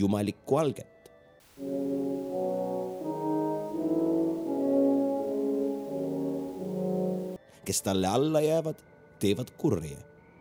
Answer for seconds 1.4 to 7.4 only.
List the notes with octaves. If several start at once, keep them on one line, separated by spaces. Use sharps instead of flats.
D#2 C#3 F#3 C#4
B2 F#3 C#4 F#4 C#5
D#3 G#3 D#4
F#2 E3 A3 E4
B2 G#3 C#4
A2 G#3 C#4
D#2 D#3 F#3 C#4
G#2 D#3 F#3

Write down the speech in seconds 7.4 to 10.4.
kes talle alla jäävad, teevad kurja